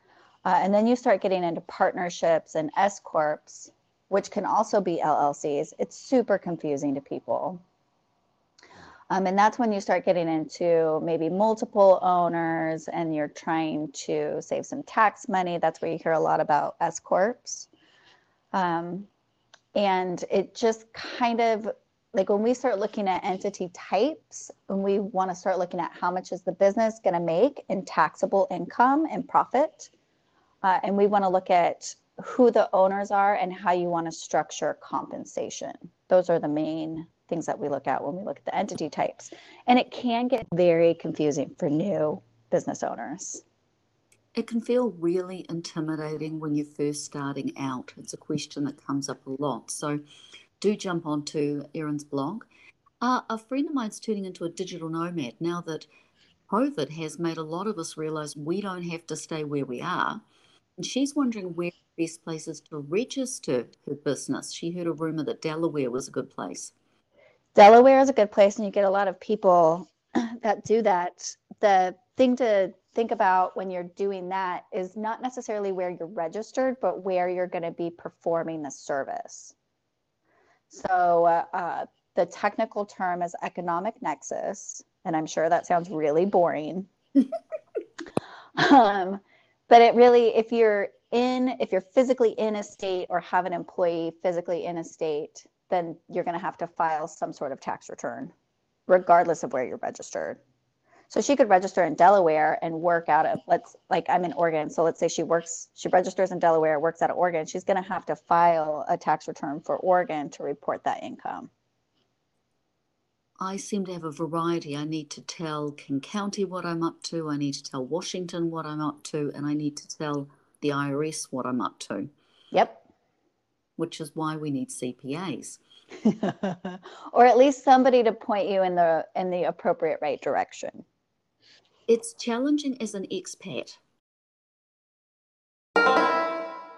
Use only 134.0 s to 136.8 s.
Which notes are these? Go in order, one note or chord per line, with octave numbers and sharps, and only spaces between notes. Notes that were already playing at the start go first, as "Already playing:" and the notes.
A#4
C4
E4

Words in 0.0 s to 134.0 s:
Uh, and then you start getting into partnerships and S corps, which can also be LLCs. It's super confusing to people. Um, and that's when you start getting into maybe multiple owners and you're trying to save some tax money. That's where you hear a lot about S Corps. Um, and it just kind of like when we start looking at entity types, when we want to start looking at how much is the business going to make in taxable income and profit, uh, and we want to look at who the owners are and how you want to structure compensation. Those are the main things that we look at when we look at the entity types. And it can get very confusing for new business owners. It can feel really intimidating when you're first starting out. It's a question that comes up a lot. So do jump onto Erin's blog. Uh, a friend of mine's turning into a digital nomad now that COVID has made a lot of us realize we don't have to stay where we are. And she's wondering where the best places to register her business. She heard a rumor that Delaware was a good place. Delaware is a good place, and you get a lot of people that do that. The thing to think about when you're doing that is not necessarily where you're registered, but where you're going to be performing the service. So uh, uh, the technical term is economic nexus, and I'm sure that sounds really boring. um, but it really, if you're in, if you're physically in a state or have an employee physically in a state, then you're going to have to file some sort of tax return, regardless of where you're registered. So she could register in Delaware and work out of let's like I'm in Oregon. So let's say she works, she registers in Delaware, works out of Oregon. She's going to have to file a tax return for Oregon to report that income. I seem to have a variety. I need to tell King County what I'm up to. I need to tell Washington what I'm up to, and I need to tell the IRS what I'm up to. Yep which is why we need CPAs. or at least somebody to point you in the in the appropriate right direction. It's challenging as an expat.